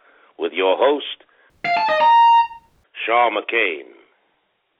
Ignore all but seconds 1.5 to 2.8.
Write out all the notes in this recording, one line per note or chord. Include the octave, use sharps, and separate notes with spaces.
F5
A5
D#5
A#5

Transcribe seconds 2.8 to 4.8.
Shaw McCain.